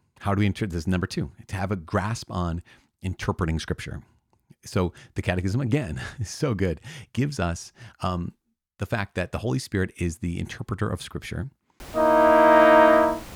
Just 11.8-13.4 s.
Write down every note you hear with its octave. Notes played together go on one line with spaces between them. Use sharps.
A#3 D#4 E4 D#5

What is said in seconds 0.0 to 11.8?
How do we interpret this? Number two, to have a grasp on interpreting Scripture. So the Catechism, again, is so good, gives us um, the fact that the Holy Spirit is the interpreter of Scripture,